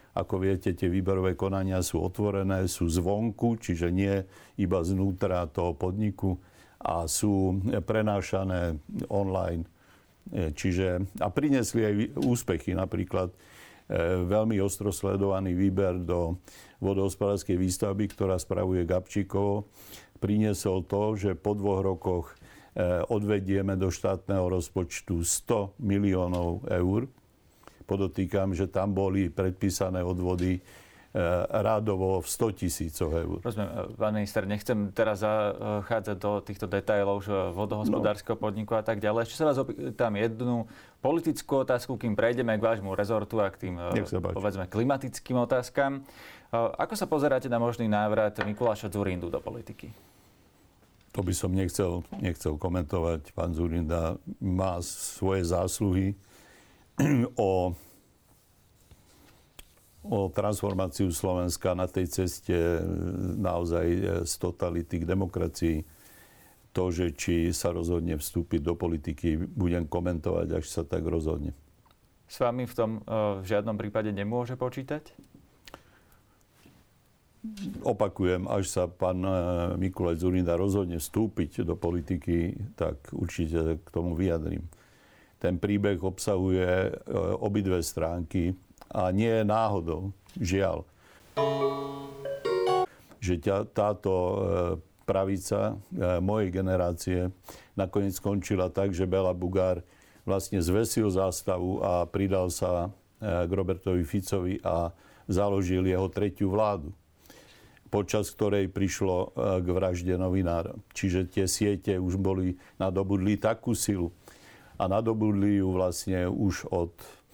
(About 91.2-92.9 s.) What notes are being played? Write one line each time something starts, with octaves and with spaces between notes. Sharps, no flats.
C#3 A4 E5 B5
G#4
C#5
F#4 G4 A#4
C#5 F#5 G5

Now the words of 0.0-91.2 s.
Ako viete, tie výberové konania sú otvorené, sú zvonku, čiže nie iba znútra toho podniku a sú prenášané online. E, čiže, a priniesli aj úspechy, napríklad e, veľmi ostro sledovaný výber do vodohospodárskej výstavby, ktorá spravuje Gabčíkovo, priniesol to, že po dvoch rokoch e, odvedieme do štátneho rozpočtu 100 miliónov eur Podotýkam, že tam boli predpísané odvody rádovo v 100 tisícoch eur. Rozumiem, e, pán minister, nechcem teraz zachádzať do týchto detailov vodohospodárskeho no. podniku a tak ďalej. Ešte sa vás opýtam jednu politickú otázku, kým prejdeme k vášmu rezortu a k tým, e, povedzme, klimatickým otázkam. Ako sa pozeráte na možný návrat Mikuláša Zurindu do politiky? To by som nechcel, nechcel komentovať. Pán Zurinda má svoje zásluhy o o transformáciu Slovenska na tej ceste e, naozaj e, z totality k demokracii. To, že či sa rozhodne vstúpiť do politiky, budem komentovať, až sa tak rozhodne. S vami v tom e, v žiadnom prípade nemôže počítať? Opakujem, až sa pán Mikulaj Zurinda rozhodne vstúpiť do politiky, tak určite k tomu vyjadrím. Ten príbeh obsahuje obidve stránky a nie je náhodou, žiaľ,